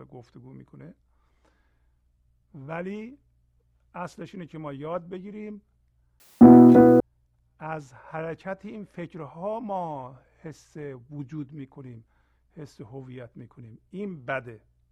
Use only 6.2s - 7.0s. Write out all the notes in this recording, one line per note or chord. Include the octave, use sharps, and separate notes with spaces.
B2 B3 E4 B4
B2 B3 E4 B4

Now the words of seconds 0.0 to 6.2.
گفتگو می‌کنه. ولی اصلش اینه که ما یاد بگیریم